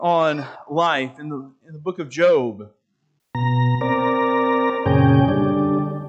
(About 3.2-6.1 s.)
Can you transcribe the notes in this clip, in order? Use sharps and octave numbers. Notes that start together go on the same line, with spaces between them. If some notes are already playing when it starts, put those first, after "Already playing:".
B2 A#5
C4 A#4 D5 A#5
F#2 A#2 C#3 C#4 G#4 G5
D3 G3 D4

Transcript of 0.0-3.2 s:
on life in the, in the book of Job.